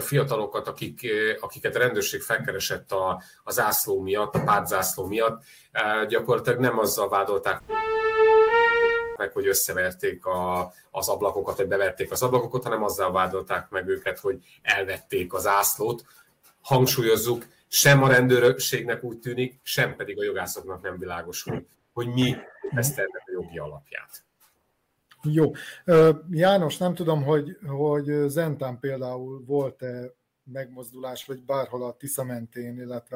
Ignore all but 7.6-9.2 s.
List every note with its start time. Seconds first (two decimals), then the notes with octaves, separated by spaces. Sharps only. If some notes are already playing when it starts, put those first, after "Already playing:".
7.71 A4
8.50 A#4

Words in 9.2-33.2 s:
meg, hogy összeverték a, az ablakokat, vagy beverték az ablakokat, hanem azzal vádolták meg őket, hogy elvették az ászlót. Hangsúlyozzuk, sem a rendőrségnek úgy tűnik, sem pedig a jogászoknak nem világos, hogy, hogy mi ezt ennek a jogi alapját. Jó. János, nem tudom, hogy, hogy Zentán például volt-e megmozdulás, vagy bárhol a Tisza mentén, illetve